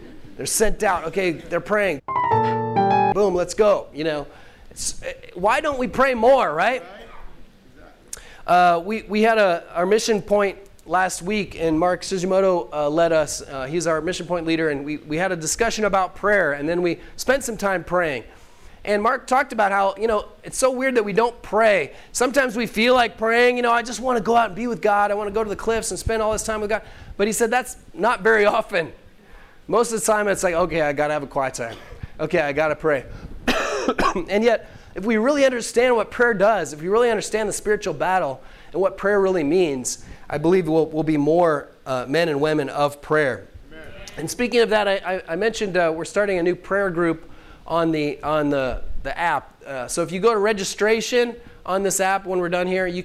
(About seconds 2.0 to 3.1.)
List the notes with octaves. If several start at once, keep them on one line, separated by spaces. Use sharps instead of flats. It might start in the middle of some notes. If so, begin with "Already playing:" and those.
C6
B5
A#5
A#2 A4 A5
G3 G5
G#5